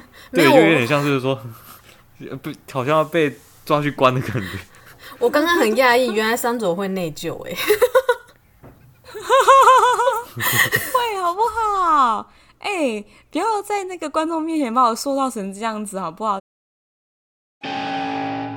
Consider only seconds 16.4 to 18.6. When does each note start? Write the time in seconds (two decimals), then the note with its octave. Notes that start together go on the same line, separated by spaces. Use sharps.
17.65 C#4 A4 G5 G#5